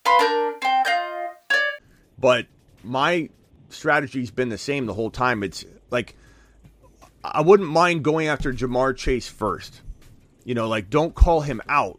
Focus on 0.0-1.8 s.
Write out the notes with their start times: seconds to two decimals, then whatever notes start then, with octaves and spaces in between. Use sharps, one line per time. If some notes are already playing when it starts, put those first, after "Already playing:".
0.05 B4 F5 B5 C6
0.19 D4 A#4 G6
0.62 C4 G5
0.85 F4 D#5 G6
1.50 C#5 D5